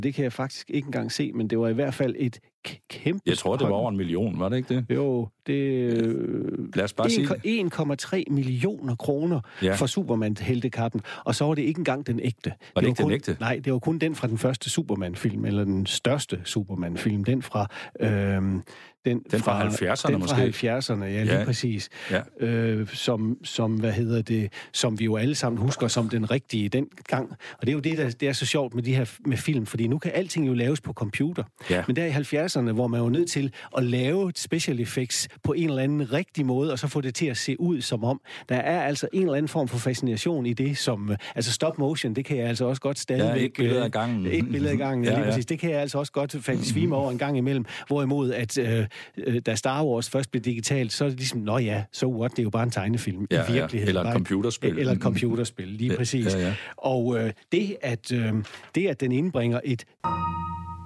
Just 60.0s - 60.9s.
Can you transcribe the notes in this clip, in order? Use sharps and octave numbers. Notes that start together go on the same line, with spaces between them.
F2 A#2 E3 A#5 D#6